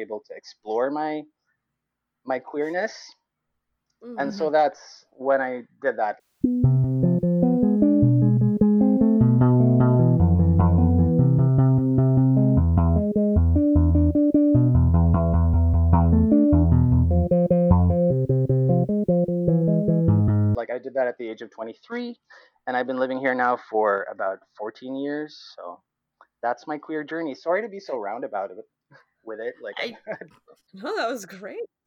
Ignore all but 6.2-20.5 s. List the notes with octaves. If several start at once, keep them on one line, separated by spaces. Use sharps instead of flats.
B3
C3
C3
F3
F3
B3
G#3
D4
B2
G#3
G#3
G#3
C4
A3
B2
B2
A3
B2
E3
F2
E3
F2
B3
E3
C3
C3
C3
C3
C3
C3
G#3
E2
E2
G#3
G#3
E2
D4
E2
D4
D4
D4
B2
E2
E2
E2
E2
E2
E2
E2
A3
D4
E2
B2
E2
F3
F3
F3
F2
F3
C3
C3
C3
F3
G#3
F3
F3
E3
G#3
E3
G#2
G#2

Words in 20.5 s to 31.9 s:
Like I did that at the age of 23, and I've been living here now for about 14 years. So that's my queer journey. Sorry to be so roundabout with it. Like I- No, that was great.